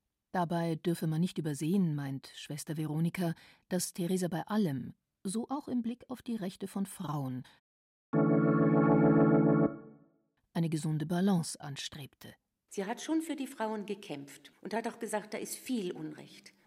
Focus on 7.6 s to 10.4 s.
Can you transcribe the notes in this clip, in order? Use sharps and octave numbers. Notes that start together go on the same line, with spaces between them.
D3 E3 A3 C#4